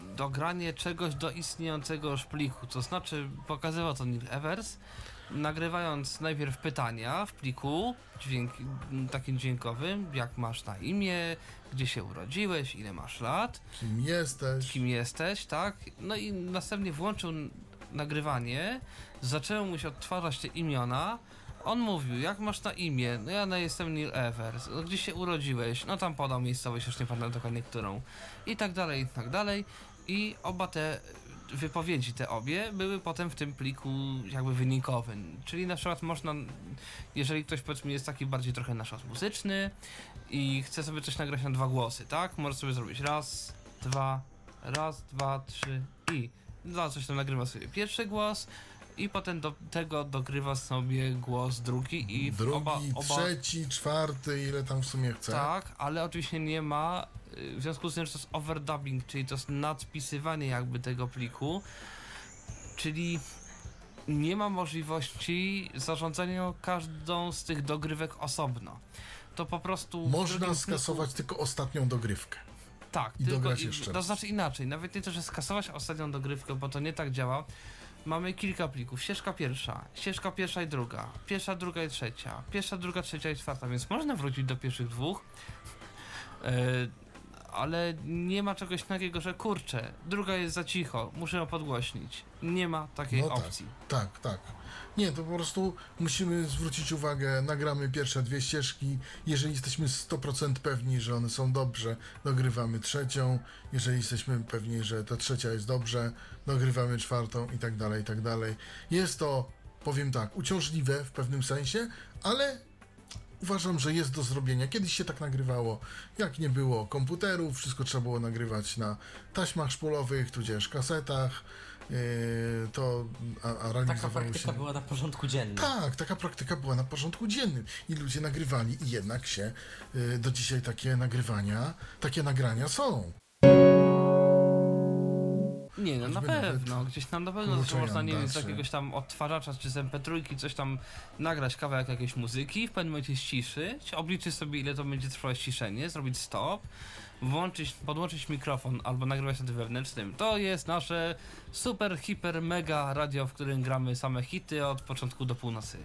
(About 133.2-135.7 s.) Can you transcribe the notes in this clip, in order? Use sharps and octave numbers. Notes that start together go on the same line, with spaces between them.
C#3 F#3 G#3 C#4 C#5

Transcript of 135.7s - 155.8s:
Nie, no na Choćby pewno. Gdzieś tam na pewno Kurczę, można, nie wiem, z jakiegoś tam odtwarzacza czy z MP3 coś tam nagrać kawałek jakiejś muzyki, w pewnym momencie ściszyć, obliczyć sobie ile to będzie trwało ściszenie, zrobić stop, włączyć, podłączyć mikrofon albo nagrywać na tym wewnętrznym. To jest nasze super, hiper, mega radio, w którym gramy same hity od początku do północy.